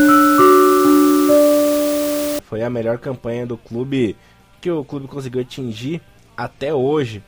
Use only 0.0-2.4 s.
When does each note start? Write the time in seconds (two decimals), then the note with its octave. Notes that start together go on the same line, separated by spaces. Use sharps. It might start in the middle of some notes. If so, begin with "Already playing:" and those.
Already playing: D4 C#5 F#6
0.08 E6
0.38 F#4 D6
0.85 D4
1.29 D5